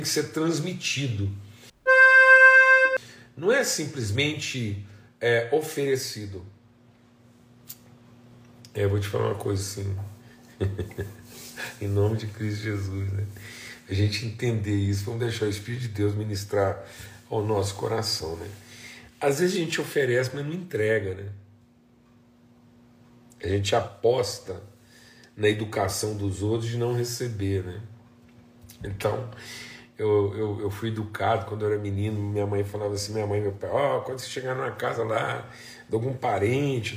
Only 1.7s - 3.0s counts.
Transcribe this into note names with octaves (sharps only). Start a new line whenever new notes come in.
C5